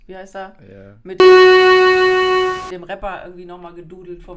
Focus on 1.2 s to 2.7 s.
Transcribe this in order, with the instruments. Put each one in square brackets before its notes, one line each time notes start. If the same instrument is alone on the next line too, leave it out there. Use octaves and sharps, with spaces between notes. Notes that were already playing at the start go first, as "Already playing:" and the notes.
Already playing: [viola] F#4